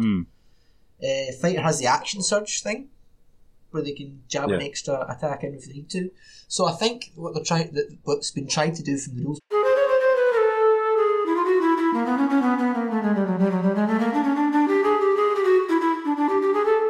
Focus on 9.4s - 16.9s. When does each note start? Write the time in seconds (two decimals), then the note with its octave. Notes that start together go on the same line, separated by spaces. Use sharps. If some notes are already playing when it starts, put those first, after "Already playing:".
9.51 G#4
9.64 C5
9.76 C#5
9.88 C5
10.00 C5
10.16 B4
10.33 A#4
10.37 A4
10.97 G#4
11.26 E4
11.36 F4
11.45 F#4
11.61 E4
11.77 E4
11.93 A#3
12.06 B3
12.18 C#4
12.30 C#4
12.42 B3
12.58 B3
12.74 A#3
12.91 A3
13.03 G#3
13.15 G3
13.27 F#3
13.39 G3
13.51 F#3
13.63 G3
13.75 G#3
13.87 A3
13.99 A#3
14.14 D4
14.24 C#4
14.36 D4
14.52 D4
14.68 G4
14.84 G#4
15.00 G4
15.16 G#4
15.36 G4
15.44 F#4
15.69 E4
15.81 E4
16.05 D4
16.17 D4
16.29 G4
16.42 G4
16.54 G#4
16.65 A4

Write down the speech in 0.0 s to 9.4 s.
Hmm. Uh, fighter has the action surge thing, where they can jab an extra attack in if they need to. So I think what they're trying, that what's been tried to do from the rules